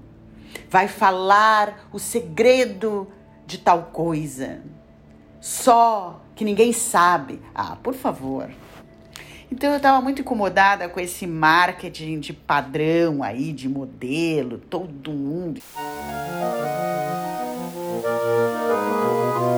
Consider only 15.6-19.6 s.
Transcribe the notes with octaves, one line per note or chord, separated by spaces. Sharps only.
D3 F#5 A#5
D2
D3 F5 G#5
F3
A#3 D#5 F#5
D5 F5
D3 D#5 F#5
F3
D3
F3
D#4
B3
F3
F3
A#2
A#2 A#4 D5
A#2
A#3
D#4
G#2 G#4 B4
A#3
B2
B2
B2 F4